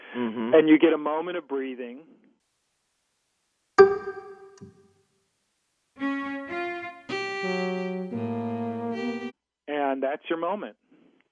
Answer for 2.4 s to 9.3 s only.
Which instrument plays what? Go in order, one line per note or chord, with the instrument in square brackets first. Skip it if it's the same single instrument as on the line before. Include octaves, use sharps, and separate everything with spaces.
[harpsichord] G4
[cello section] C#4
F4
[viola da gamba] G4
[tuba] F#3
[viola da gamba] A2 [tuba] A#3
[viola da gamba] B3 G4